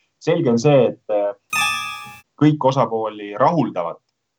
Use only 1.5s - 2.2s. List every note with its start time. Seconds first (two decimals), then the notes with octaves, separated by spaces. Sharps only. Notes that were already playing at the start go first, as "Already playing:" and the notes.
1.53 D#6
1.56 A5
1.58 D6
1.61 G#5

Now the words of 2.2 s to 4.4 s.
kõik osapooli rahuldavat